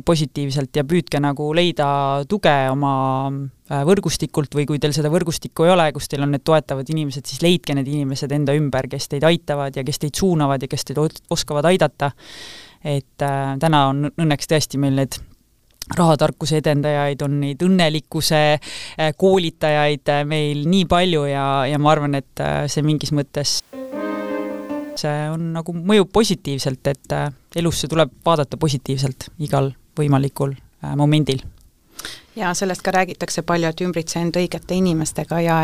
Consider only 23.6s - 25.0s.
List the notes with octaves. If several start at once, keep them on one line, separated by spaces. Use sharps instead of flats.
C4
G#3 D4 D#4 G#4 C5
D4
D4
D4
D4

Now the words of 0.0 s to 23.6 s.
positiivselt ja püüdke nagu leida tuge oma äh, võrgustikult või kui teil seda võrgustikku ei ole, kus teil on need toetavad inimesed, siis leidke need inimesed enda ümber, kes teid aitavad ja kes teid suunavad ja kes teid oskavad aidata et äh, täna on õnneks tõesti meil need rahatarkuse edendajaid, on neid õnnelikkuse äh, koolitajaid äh, meil nii palju ja, ja ma arvan, et äh, see mingis mõttes